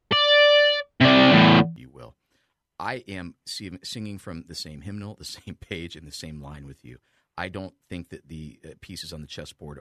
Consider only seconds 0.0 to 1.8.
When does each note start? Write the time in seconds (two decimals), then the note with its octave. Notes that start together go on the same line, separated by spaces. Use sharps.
0.13 D5
1.01 C3 D5
1.32 E2 A2